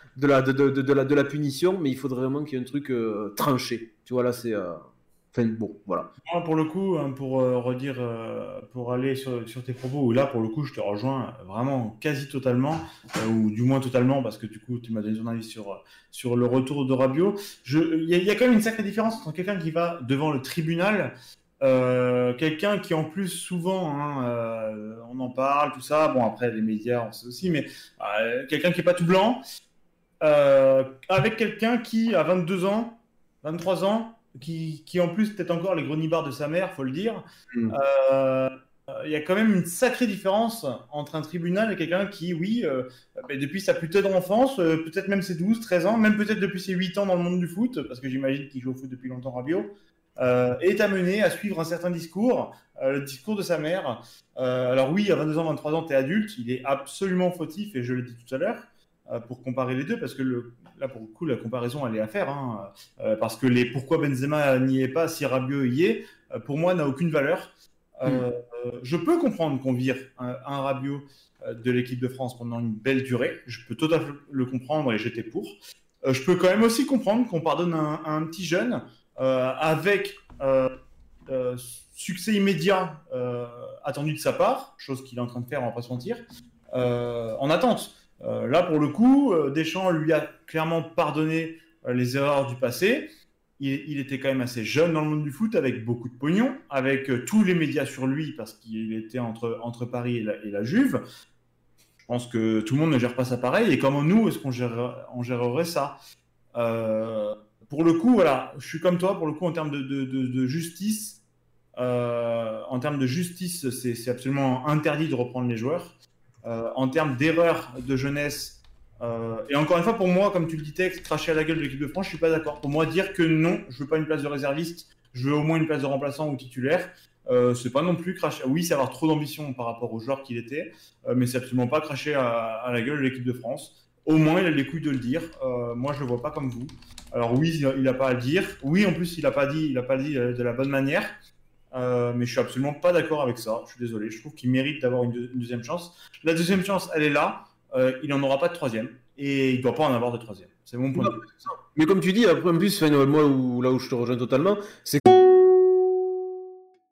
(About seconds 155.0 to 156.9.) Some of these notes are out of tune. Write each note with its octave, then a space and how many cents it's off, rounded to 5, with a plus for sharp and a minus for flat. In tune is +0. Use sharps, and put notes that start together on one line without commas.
F#4 +5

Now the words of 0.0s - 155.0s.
de la, de, de, la, de la punition, mais il faudrait vraiment qu'il y ait un truc euh, tranché. Tu vois là, c'est, bon, voilà. Pour le coup, hein, pour euh, redire, euh, pour aller sur, tes propos, là, pour le coup, je te rejoins vraiment quasi totalement, euh, ou du moins totalement, parce que du coup, tu m'as donné ton avis sur, sur le retour de Rabiot. Il y, y a quand même une sacrée différence entre quelqu'un qui va devant le tribunal, quelqu'un qui en plus souvent, hein, on en parle, tout ça, bon après les médias, on sait aussi, mais quelqu'un qui est pas tout blanc, avec quelqu'un qui a 22 ans, 23 ans, qui, qui en plus peut-être encore les grenibards de sa mère, faut le dire. Mm. Euh, Il y a quand même une sacrée différence entre un tribunal et quelqu'un qui, oui, euh, ben, depuis sa plus tendre enfance, euh, peut-être même ses 12, 13 ans, même peut-être depuis ses 8 ans dans le monde du foot, parce que j'imagine qu'il joue au foot depuis longtemps, Rabiot, euh, est amené à suivre un certain discours, euh, le discours de sa mère. Euh, alors oui, à 22 ans, 23 ans, tu es adulte, il est absolument fautif, et je l'ai dit tout à l'heure, euh, pour comparer les deux, parce que le, là, pour le coup, la comparaison, elle est à faire, hein, euh, parce que les pourquoi Benzema n'y est pas, si Rabiot y est, euh, pour moi, n'a aucune valeur. Euh, euh, je peux comprendre qu'on vire un, un Rabiot de l'équipe de France pendant une belle durée, je peux tout à fait le comprendre et j'étais pour. Je peux quand même aussi comprendre qu'on pardonne un, un petit jeune avec succès immédiat attendu de sa part, chose qu'il est en train de faire, on va pas se mentir, en attente. Là, pour le coup, Deschamps lui a clairement pardonné les erreurs du passé. Il, était quand même assez jeune dans le monde du foot, avec beaucoup de pognon, avec tous les médias sur lui, parce qu'il était entre, entre Paris et la, Juve. Je pense que tout le monde ne gère pas ça pareil. Et comment nous, est-ce qu'on on gérerait ça? Pour le coup, voilà, je suis comme toi, pour le coup, en termes de, justice, euh, en termes de justice, c'est absolument interdit de reprendre les joueurs. Euh, en termes d'erreur de jeunesse, euh, et encore une fois, pour moi, comme tu le disais, cracher à la gueule de l'équipe de France, je suis pas d'accord. Pour moi, dire que non, je veux pas une place de réserviste, je veux au moins une place de remplaçant ou titulaire. Euh, c'est pas non plus cracher. Oui, c'est avoir trop d'ambition par rapport au joueur qu'il était, mais c'est absolument pas cracher à, la gueule de l'équipe de France. Au moins, il a les couilles de le dire. moi, je le vois pas comme vous. Alors oui, il a pas à le dire. Oui, en plus, il a pas dit, il a pas dit de la bonne manière. Euh, mais je suis absolument pas d'accord avec ça. Je suis désolé. Je trouve qu'il mérite d'avoir une, deuxième chance. La deuxième chance, elle est là. Euh, il n'en aura pas de troisième. Et il ne doit pas en avoir de troisième. C'est mon point de vue. Mais comme tu dis, après, en plus, moi, là où je te rejoins totalement, c'est